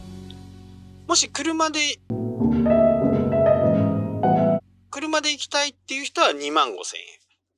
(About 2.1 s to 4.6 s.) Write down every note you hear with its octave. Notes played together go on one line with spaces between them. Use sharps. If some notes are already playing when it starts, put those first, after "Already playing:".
Already playing: A#1 A2 F#3 B3 E4
F1 D#2 D3
D#5
E5
F#1 E2 B2 G#3 B3
E5
D#5
A1 G#2 E3 G#3
A2 E3 G3 B3 F#5
E5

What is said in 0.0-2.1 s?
もし車で、